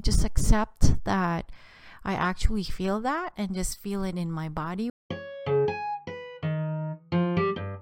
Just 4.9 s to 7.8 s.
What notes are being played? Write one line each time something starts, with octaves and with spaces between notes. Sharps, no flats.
C#5
C#3
G#5
B4
D#3
F3
G3
G2